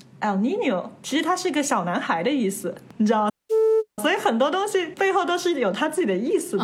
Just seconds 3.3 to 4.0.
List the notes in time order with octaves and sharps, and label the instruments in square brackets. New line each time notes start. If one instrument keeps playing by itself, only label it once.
[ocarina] A4